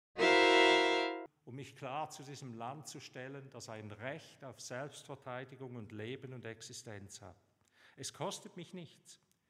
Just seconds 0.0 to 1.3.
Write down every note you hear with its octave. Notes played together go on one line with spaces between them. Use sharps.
E4 F#4 A#4 C5 E5 F5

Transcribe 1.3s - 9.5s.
um mich klar zu diesem Land zu stellen, das ein Recht auf Selbstverteidigung und Leben und Existenz hat. Es kostet mich nichts.